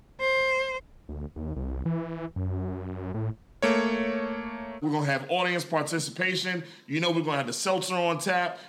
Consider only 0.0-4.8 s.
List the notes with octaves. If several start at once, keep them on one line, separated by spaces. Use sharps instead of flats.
C5
D2
D#2
C2
E3
F#2
A2
A3 A#3 C#5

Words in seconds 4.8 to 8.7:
We're going to have audience participation. You know, we're going to have the seltzer on tap.